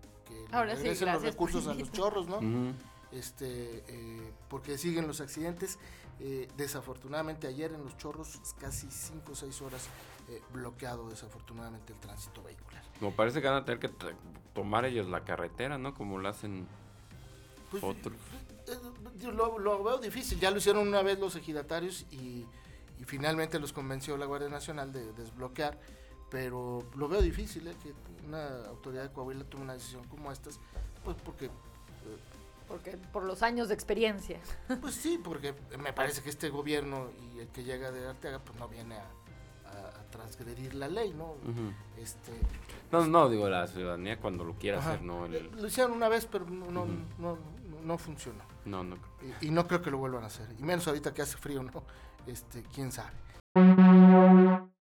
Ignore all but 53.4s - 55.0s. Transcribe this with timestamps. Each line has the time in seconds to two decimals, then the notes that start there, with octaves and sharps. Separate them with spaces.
53.56 F#3
53.78 F#3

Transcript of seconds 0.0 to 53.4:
que regresen los recursos a los chorros, ¿no? Este, eh, porque siguen los accidentes. Eh, desafortunadamente ayer en Los Chorros casi 5 o 6 horas eh, bloqueado desafortunadamente el tránsito vehicular. Como parece que van a tener que tomar ellos la carretera, ¿no? Como lo hacen pues, otros. Lo, veo difícil, ya lo hicieron una vez los ejidatarios y, y finalmente los convenció la Guardia Nacional de desbloquear pero lo veo difícil que una autoridad de Coahuila tome una decisión como estas, pues porque porque por los años de experiencia. Pues sí, porque me parece que este gobierno y el que llega de Arteaga pues no viene a, transgredir la ley, ¿no? este, no, no, digo la ciudadanía cuando lo quiera hacer, ¿no? Lo hicieron una vez, pero no, no, no, funcionó. No, no. Y, y, no creo que lo vuelvan a hacer. Y menos ahorita que hace frío, ¿no? Este, quién sabe.